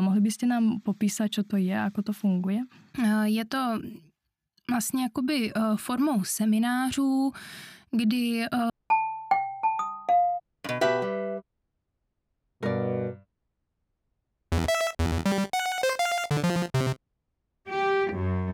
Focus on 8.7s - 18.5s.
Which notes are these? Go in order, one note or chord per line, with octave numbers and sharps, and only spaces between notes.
A5
G5
A5
D#6
F5
G2 B2
B2 F#4 G4 B4 E5
G3
G2 B2 A#4 D5
E2
E5
E2
G3
F#5
C5
F5
D3
F3
C3
G4
F#2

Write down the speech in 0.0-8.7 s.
Mohli byste nám popísat, co to je, ako to funguje? Je to vlastně jakoby formou seminářů, kdy